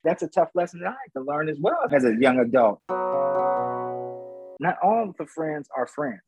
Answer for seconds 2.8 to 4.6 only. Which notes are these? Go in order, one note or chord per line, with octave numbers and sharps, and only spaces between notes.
F#3 B3
C#3
F#3 B3
B2